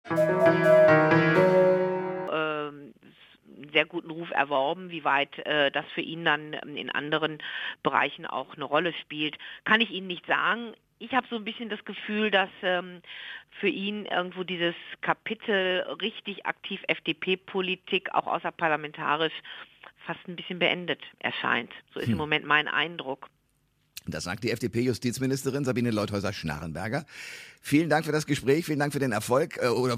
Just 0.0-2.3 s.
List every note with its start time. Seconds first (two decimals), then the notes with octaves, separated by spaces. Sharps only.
0.10 E3
0.17 D#5
0.29 F#3
0.41 E5
0.46 E3
0.64 D#5
0.88 D#3
1.11 E3
1.35 F#3 C#5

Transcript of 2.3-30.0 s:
einen sehr guten Ruf erworben. Wie weit äh, das für ihn dann in anderen Bereichen auch eine Rolle spielt, kann ich Ihnen nicht sagen ich habe so ein bisschen das Gefühl, dass ähm, für ihn irgendwo dieses Kapitel richtig aktiv FDP-Politik auch außerparlamentarisch fast ein bisschen beendet erscheint. So ist hm. im Moment mein Eindruck. Das sagt die FDP-Justizministerin Sabine Leuthäuser-Schnarrenberger. Vielen Dank für das Gespräch, vielen Dank für den Erfolg äh, oder